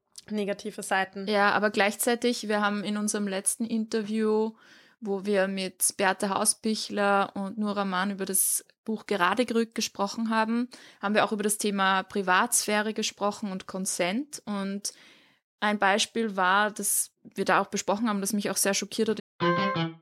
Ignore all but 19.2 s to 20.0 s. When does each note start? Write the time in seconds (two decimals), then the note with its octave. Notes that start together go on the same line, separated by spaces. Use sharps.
19.42 F3 C5
19.58 G3
19.76 E3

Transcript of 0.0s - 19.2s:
negative Seiten. Ja, aber gleichzeitig, wir haben in unserem letzten Interview, wo wir mit Bertha Hausbichler und Nora Mann über das Buch Gerade gerückt gesprochen haben, haben wir auch über das Thema Privatsphäre gesprochen und Consent und ein Beispiel war, dass wir da auch besprochen haben, das mich auch sehr schockiert hat